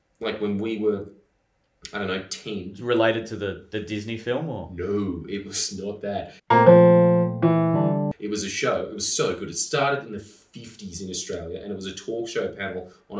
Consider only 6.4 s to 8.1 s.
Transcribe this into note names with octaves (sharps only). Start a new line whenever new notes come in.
A#2 A3 A#3 C4 F4
F3
E3
D3 G3 D4